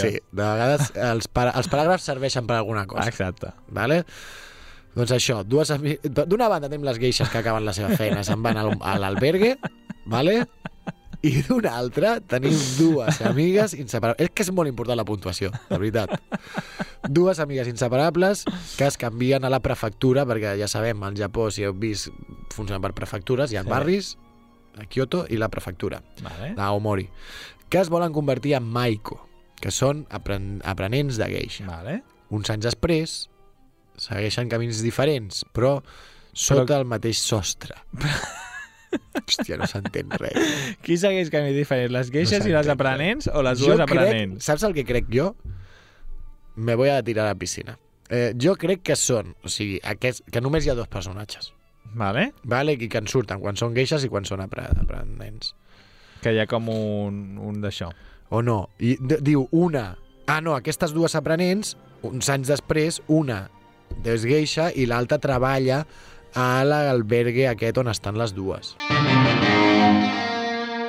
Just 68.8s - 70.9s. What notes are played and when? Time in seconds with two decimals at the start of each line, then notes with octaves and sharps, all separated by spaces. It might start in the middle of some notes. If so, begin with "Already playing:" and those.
Already playing: D4
68.91 D3
69.08 C3
69.25 A#2
69.42 G#2 C4
70.01 C4
70.12 A#3